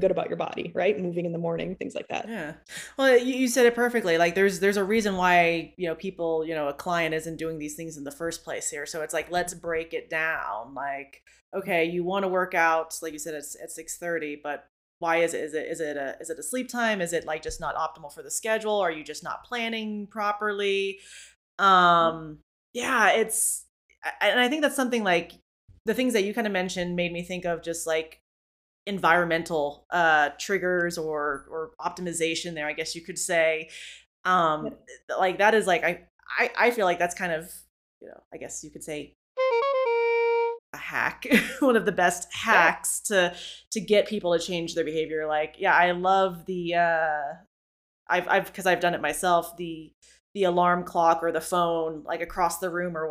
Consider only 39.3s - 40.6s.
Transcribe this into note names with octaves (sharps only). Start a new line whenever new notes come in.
C5
A#4
C#5
C5
A#4